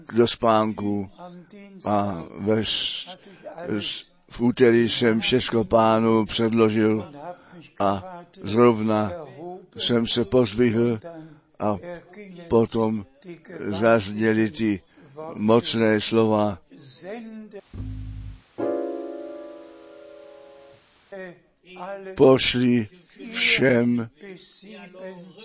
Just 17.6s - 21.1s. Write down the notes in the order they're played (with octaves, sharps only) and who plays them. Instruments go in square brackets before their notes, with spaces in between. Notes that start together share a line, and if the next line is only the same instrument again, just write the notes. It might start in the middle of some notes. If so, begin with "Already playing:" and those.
[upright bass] G#1 F#2
[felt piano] C#4 E4 F4 G#4 B4 D5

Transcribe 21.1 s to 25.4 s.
pošli všem